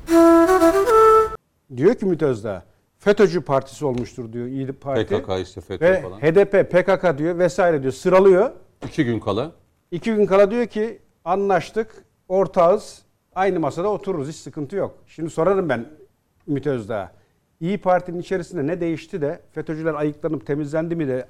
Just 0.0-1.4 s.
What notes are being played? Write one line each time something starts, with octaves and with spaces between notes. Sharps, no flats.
E4
F#4
E4
G4
B4
A4